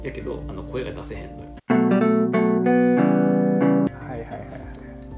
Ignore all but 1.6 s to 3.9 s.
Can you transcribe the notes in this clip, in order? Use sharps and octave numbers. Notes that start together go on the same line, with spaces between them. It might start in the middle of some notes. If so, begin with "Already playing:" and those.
B2 F#3 A3
G3
A3
B2 F#3 A3
B3
C#3 E3 G3
C#3 E3 G3